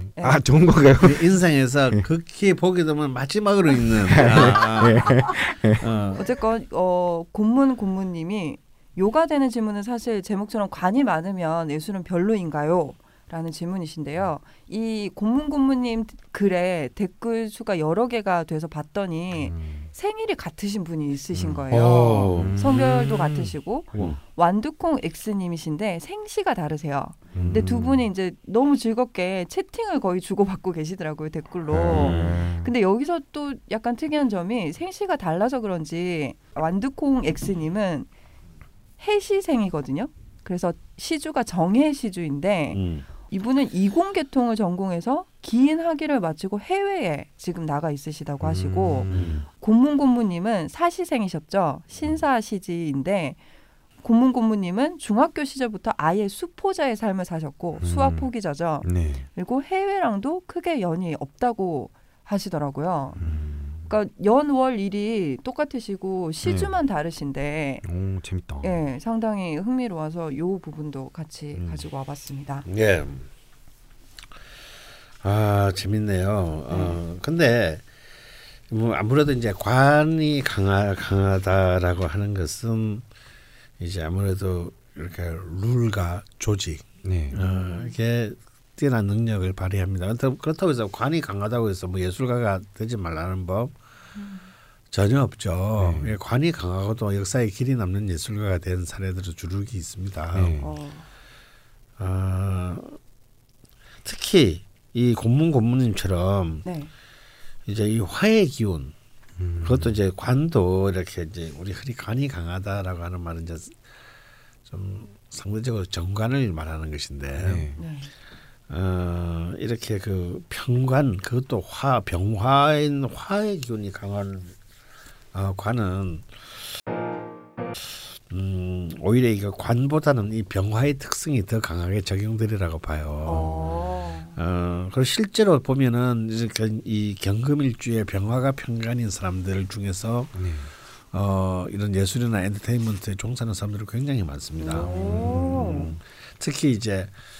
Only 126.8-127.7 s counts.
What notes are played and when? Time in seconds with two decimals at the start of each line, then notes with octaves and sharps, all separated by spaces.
126.87 A#2 F3 A#3 D#4 G#4
127.57 A#2 F3 A#3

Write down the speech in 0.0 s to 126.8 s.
네. 아 좋은 건가요? 그 인생에서 극히 보게 되면 마지막으로 있는. 아, 아. 어. 어쨌건 어 곤문 곤문님이 요가 되는 질문은 사실 제목처럼 관이 많으면 예술은 별로인가요? 라는 질문이신데요. 이 곤문 곤문님 글에 댓글 수가 여러 개가 돼서 봤더니 음. 생일이 같으신 분이 있으신 음. 거예요. 오. 음. 성별도 같으시고 우와. 완두콩 X님이신데 생시가 다르세요. 근데 두 음. 분이 이제 너무 즐겁게 채팅을 거의 주고받고 계시더라고요 댓글로. 음. 근데 여기서 또 약간 특이한 점이 생시가 달라서 그런지 완두콩 X님은 해시생이거든요. 그래서 시주가 정해 시주인데 음. 이분은 이공 계통을 전공해서 긴 학위를 마치고 해외에 지금 나가 있으시다고 하시고 음. 고문고문님은 사시생이셨죠. 신사시지인데 고문고문님은 중학교 시절부터 아예 수포자의 삶을 사셨고 음. 수학 포기자죠. 네. 그리고 해외랑도 크게 연이 없다고 하시더라고요. 음. 그러니까 연월 일이 똑같으시고 시주만 다르신데 오 재밌다. 예, 상당히 흥미로워서 요 부분도 같이 음. 가지고 와봤습니다. 예. 아 재밌네요. 어, 근데 뭐 아무래도 이제 관이 강하 강하다라고 하는 것은 이제 아무래도 이렇게 룰과 조직 네. 어, 이게 뛰어난 능력을 발휘합니다. 그렇다고, 해서 관이 강하다고 해서 뭐 예술가가 되지 말라는 법 전혀 없죠. 네. 예, 관이 강하고도 역사에 길이 남는 예술가가 된 사례들은 주룩이 있습니다. 네. 어, 아, 특히 이 곤문 곤문님처럼 네. 이제 이 화의 기운 음. 그것도 이제 관도 이렇게 이제 우리 흔히 관이 강하다라고 하는 말은 이제 좀 상대적으로 정관을 말하는 것인데 네. 네. 어, 이렇게 그 평관 그것도 화 병화인 화의 기운이 강한 어, 관은